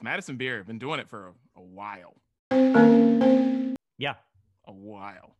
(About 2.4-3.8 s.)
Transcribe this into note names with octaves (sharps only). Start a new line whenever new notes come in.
C4 C5
D#3 A#3 C#4 A#4
C4 C5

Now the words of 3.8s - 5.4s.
Yeah. A while.